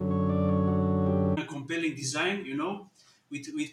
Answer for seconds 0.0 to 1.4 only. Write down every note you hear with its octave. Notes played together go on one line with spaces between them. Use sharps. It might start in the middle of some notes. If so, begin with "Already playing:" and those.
Already playing: F#2 D3 F#3
C#5
D5
C#5
F#4
G4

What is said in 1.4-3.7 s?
a compelling design, you know, with, with